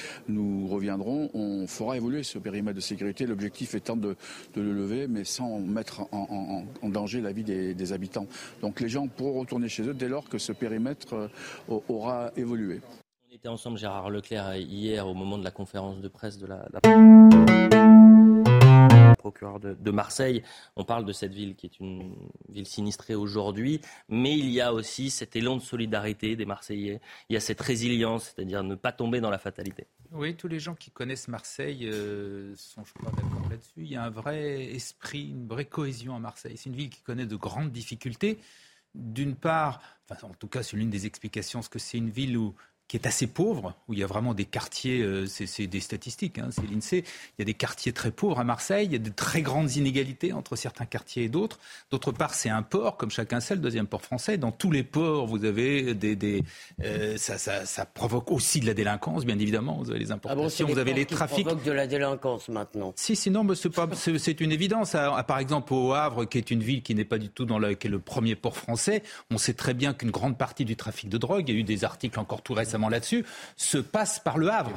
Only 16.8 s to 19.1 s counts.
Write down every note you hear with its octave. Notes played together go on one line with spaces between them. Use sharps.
A3
E2
F#3
A3
B2
C3
A#2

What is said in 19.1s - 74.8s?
procureure de, Marseille. On parle de cette ville qui est une ville sinistrée aujourd'hui, mais il y a aussi cet élan de solidarité des Marseillais. Il y a cette résilience, c'est-à-dire ne pas tomber dans la fatalité. Oui, tous les gens qui connaissent Marseille euh, sont, je crois, d'accord là-dessus. Il y a un vrai esprit, une vraie cohésion à Marseille. C'est une ville qui connaît de grandes difficultés. D'une part, enfin, en tout cas, c'est l'une des explications, ce que c'est une ville où qui est assez pauvre, où il y a vraiment des quartiers, euh, c'est des statistiques, hein, c'est l'INSEE, il y a des quartiers très pauvres à Marseille, il y a de très grandes inégalités entre certains quartiers et d'autres. D'autre part, c'est un port, comme chacun sait, le deuxième port français. Dans tous les ports, vous avez des... des euh, ça, ça, ça, provoque aussi de la délinquance, bien évidemment. Vous avez les importations, ah bon, vous avez les trafics. provoque de la délinquance maintenant. Si, sinon, c'est une évidence. par exemple, au Havre, qui est une ville qui n'est pas du tout dans le, qui est le premier port français, on sait très bien qu'une grande partie du trafic de drogue, il y a eu des articles encore tout récemment là-dessus, se passe par le Havre.